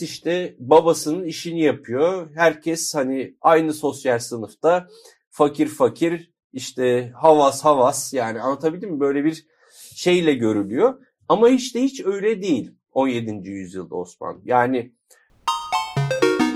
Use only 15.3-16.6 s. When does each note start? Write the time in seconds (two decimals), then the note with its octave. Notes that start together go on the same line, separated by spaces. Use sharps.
15.48 A#5 C6 D#6
15.72 F#5 A5 C6
15.97 C#3
16.11 C5
16.22 D#4 F#4 A#4
16.40 B3 D#4